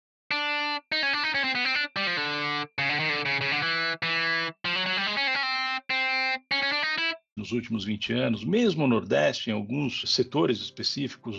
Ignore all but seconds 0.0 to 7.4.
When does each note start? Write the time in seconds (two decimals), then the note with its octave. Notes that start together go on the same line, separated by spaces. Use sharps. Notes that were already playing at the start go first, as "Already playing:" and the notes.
0.31 D4
0.92 D#4
1.03 C#4
1.13 D4
1.24 D#4
1.35 C#4
1.44 C4
1.55 B3
1.65 C4
1.75 D4
1.97 G3
2.07 F3
2.17 D3
2.78 C#3
2.89 D3
3.00 D#3
3.10 D3
3.26 C#3
3.41 C#3
3.52 D3
3.62 E3
4.03 E3
4.65 F3
4.76 F#3
4.86 F#3
4.97 G3
5.07 G#3
5.17 C#4
5.27 C4
5.35 C#4
5.43 C4
5.90 C4
6.52 C#4
6.63 C#4
6.72 D4
6.83 D#4
6.98 E4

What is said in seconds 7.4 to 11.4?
nos últimos 20 anos, mesmo o nordeste, em alguns setores específicos,